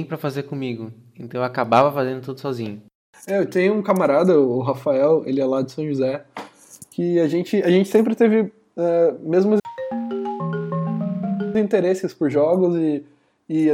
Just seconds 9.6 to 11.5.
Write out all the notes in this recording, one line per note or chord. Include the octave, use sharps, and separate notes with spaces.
A#5
C5
A#3
G4
G#5
E3
G#4
E3
A3
F#3
G3
G#4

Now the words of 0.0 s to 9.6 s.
para fazer comigo, então eu acabava fazendo tudo sozinho. É, eu tenho um camarada, o Rafael, ele é lá de São José, que a gente, a gente sempre teve uh, mesmos